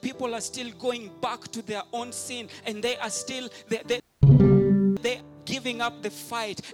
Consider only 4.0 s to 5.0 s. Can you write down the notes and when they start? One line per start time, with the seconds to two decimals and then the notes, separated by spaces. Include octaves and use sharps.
4.23 C#3
4.31 B3
4.40 G3